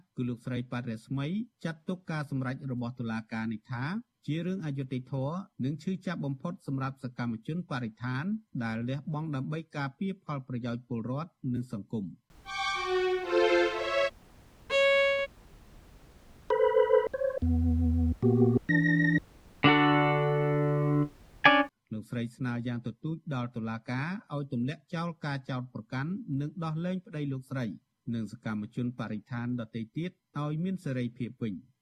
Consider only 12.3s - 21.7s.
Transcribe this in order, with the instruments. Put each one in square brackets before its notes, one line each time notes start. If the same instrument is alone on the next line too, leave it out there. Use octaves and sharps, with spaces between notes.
[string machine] G5 C#6 D6
F#4
F4 A4 C5
C#5 E5
[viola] C#5
[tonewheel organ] A4 B4 C5 B5
C5 C#5
E2 B3
A#2 A#3 B3 F#4 G4
E3 D4 A#6
[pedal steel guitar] D3 D4 F#4 A4
C#4 D4 D5 G#5